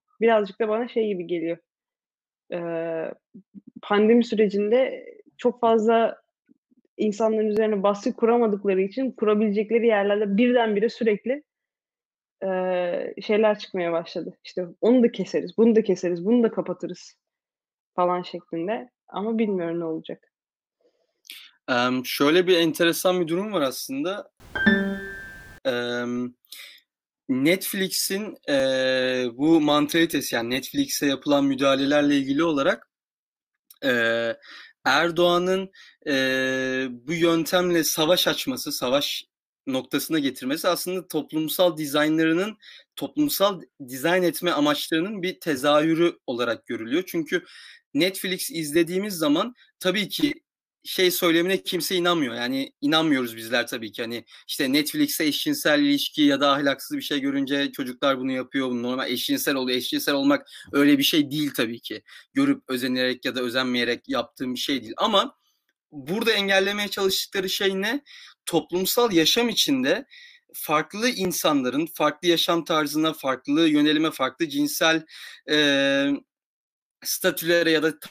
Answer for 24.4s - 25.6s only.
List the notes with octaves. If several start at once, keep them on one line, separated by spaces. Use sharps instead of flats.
G6
G3 A6